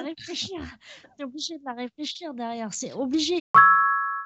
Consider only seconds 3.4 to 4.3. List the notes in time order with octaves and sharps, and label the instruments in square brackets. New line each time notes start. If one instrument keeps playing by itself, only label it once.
[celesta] C#6 E6 G#6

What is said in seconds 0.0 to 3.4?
réfléchir. T'es obligé de la réfléchir derrière. C'est obligé.